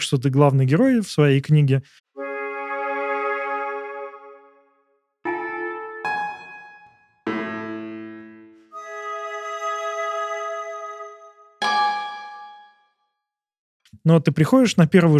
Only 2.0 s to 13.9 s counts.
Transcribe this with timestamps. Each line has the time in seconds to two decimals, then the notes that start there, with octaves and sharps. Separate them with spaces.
2.16 C#4 G#4 C#6
5.25 F4 A4 G#5 A5
6.05 G#5
7.27 A2
8.72 G#4 E5 D#6
11.62 G#5 D6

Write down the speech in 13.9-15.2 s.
но ты приходишь на первую